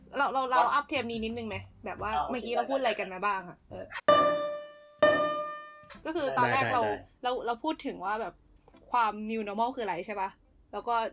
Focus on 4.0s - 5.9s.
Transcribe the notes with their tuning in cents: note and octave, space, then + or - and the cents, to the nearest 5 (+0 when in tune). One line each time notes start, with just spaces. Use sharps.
D5 +10
D5 +35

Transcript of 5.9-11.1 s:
ก็คือตอนแรกเราเราเราพูดถึงว่าแบบ ความ new normal คืออะไรใช่ปะ แล้วก็